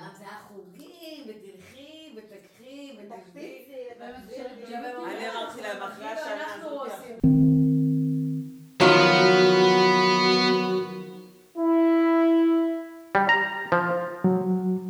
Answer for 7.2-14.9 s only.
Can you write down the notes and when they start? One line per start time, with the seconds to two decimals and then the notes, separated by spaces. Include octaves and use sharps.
7.24 D#3 C4
8.80 D#3 F3 F#3 B3 F4 F#4
11.58 E4
13.15 G3
13.29 A#5
13.72 F3
14.24 F#3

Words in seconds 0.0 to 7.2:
גם זה היה חוגים, ותלכי, ותקחי, ותקפיצי, אני אמרתי להם, אחרי השנה אנחנו הזאת, עושים,